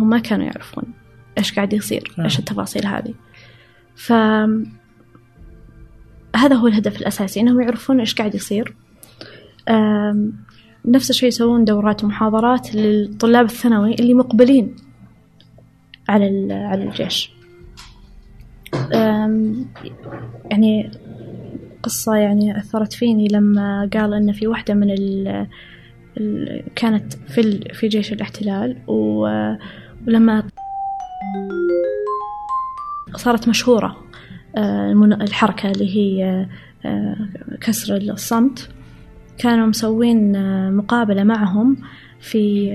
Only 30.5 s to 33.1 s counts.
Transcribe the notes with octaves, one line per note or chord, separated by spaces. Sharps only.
G5
F#5
G3
G4
F4
C5
G#4
C6
G#5
C6
D6